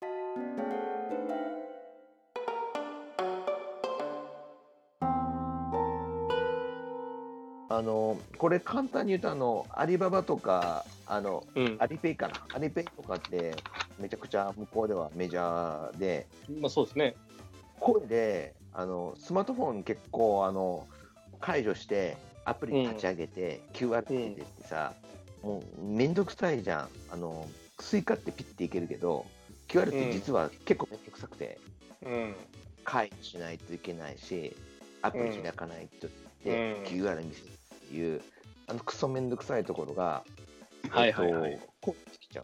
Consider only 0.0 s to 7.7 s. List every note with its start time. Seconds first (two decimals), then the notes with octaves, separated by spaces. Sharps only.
0.02 F#4 D#5 F5 A5 B6
0.36 B3 C#4 D5
0.57 A3 G#4 C#5 F5 G5 A5
0.71 A4 C5 F5 F#5
1.09 D4 D#4 B4 C5
1.29 E5 F5 G5
2.36 B4
2.48 A#4
2.75 D4
3.19 F#3
3.47 D5
3.84 C5
4.00 D3
5.02 E2 C4
5.72 A#4 A5
6.30 B4